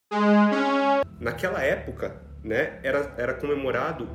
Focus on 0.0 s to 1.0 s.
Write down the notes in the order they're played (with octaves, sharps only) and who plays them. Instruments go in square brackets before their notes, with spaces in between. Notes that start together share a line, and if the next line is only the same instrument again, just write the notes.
[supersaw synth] G#3
C#4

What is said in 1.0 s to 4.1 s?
Naquela época, né, era, era comemorado